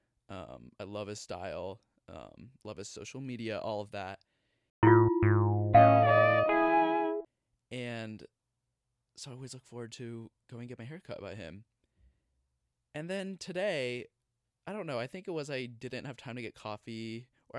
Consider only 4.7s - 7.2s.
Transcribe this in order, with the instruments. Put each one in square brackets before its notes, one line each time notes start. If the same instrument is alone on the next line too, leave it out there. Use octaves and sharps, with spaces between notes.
[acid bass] A2 [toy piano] E4 F4
[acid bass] G#2
[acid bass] A2 [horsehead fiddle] C#4 D#5 [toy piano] F5
[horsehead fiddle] D5 D#5
[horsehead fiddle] E4 G#5 [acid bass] G#4